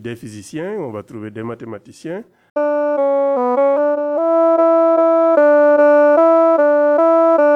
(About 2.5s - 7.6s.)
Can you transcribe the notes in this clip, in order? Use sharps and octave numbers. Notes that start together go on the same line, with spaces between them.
D4
C#4
B3
C#4
D4
D4
E4
E4
E4
D4
D4
E4
D4
E4
D4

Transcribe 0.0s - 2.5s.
des physiciens, on va trouver des mathématiciens,